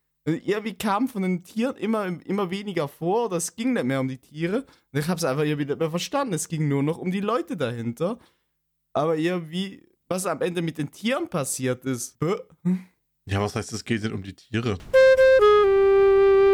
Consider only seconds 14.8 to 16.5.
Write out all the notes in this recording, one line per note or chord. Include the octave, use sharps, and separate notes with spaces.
C5
C5
G#4
G4